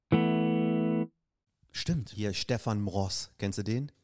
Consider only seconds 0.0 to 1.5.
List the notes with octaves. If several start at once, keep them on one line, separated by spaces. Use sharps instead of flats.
E3 A3 B3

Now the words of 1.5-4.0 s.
Stimmt. Hier Stefan Mross, kennst du den?